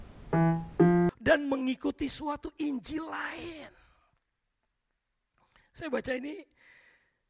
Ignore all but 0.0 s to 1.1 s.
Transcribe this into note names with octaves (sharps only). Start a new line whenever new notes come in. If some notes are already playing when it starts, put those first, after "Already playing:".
E3
F3